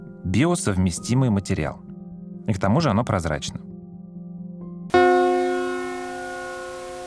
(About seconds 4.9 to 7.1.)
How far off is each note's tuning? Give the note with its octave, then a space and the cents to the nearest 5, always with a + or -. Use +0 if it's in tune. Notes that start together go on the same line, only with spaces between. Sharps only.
C4 +0 F#4 -45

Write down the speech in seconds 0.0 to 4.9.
биосовместимый материал. И к тому же оно прозрачно.